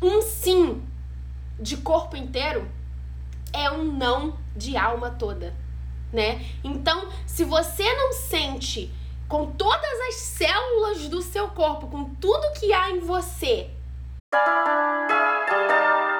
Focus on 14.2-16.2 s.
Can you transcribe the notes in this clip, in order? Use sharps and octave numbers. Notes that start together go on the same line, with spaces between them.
D5 F5 G#5 B5
E4
D4
G#4 E5 F5 C#6
G3 F5 A5
D#4 D5 F5 A5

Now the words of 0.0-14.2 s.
um sim de corpo inteiro, é um não de alma toda, né? Então, se você não sente com todas as células do seu corpo, com tudo que há em você,